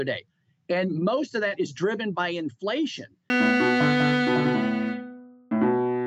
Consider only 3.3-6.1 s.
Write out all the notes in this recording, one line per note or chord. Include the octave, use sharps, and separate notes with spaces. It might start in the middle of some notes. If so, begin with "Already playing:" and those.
Already playing: B3
A2
B2
D3
D3
B2
D3
B2
A2
A2
B2